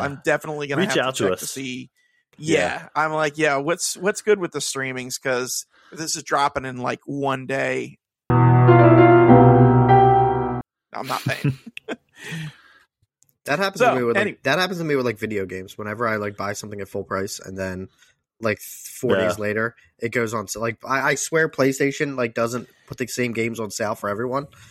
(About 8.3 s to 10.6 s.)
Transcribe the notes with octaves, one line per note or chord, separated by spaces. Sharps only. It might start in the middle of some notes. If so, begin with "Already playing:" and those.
Already playing: E2 B2 B3
F4 F5
D5
E4 E5
F4 F5
C2 B2 B3 G4 G5
G4 G5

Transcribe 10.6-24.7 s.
I'm not paying. That happens So, to me with any- like that happens to me with like video games. Whenever I like buy something at full price and then like four Yeah. days later it goes on sale. Like I, I swear PlayStation like doesn't put the same games on sale for everyone.